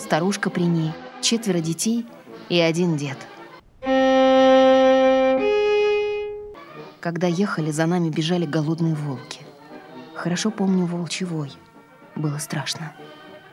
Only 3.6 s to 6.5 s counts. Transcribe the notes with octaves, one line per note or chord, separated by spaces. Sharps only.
C4
G#4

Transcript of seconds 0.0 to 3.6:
старушка при ней, четверо детей и один дед.